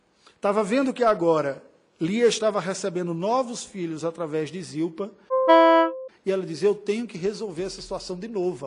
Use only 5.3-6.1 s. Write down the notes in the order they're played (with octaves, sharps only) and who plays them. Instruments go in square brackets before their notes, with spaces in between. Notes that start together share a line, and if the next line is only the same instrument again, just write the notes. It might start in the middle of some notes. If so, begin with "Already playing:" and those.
Already playing: [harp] C5
[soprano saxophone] E4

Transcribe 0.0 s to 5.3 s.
estava vendo que agora Lia estava recebendo novos filhos através de Zilpa,